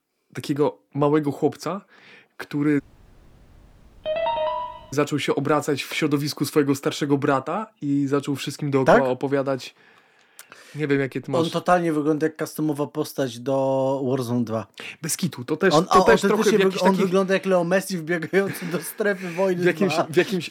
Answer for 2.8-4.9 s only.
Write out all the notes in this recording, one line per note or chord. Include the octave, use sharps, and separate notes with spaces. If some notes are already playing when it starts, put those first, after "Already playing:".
D#5
E5
A#5
D#5
B5